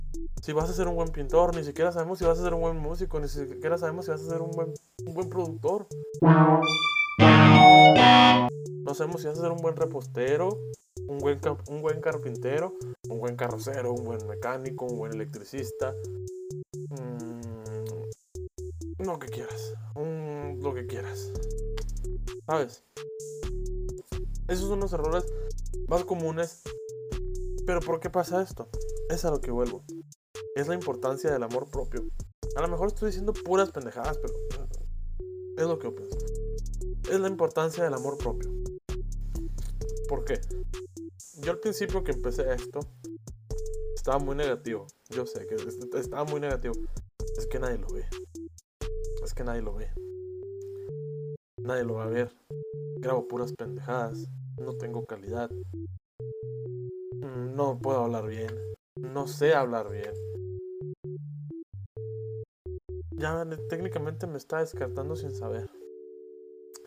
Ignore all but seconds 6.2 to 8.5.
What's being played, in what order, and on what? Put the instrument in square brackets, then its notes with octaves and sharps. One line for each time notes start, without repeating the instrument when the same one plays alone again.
[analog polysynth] D#3 E3
D6
[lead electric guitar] A2 [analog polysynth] D#3 F#3
[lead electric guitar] F#5
[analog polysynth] B2 [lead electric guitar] C5 F#5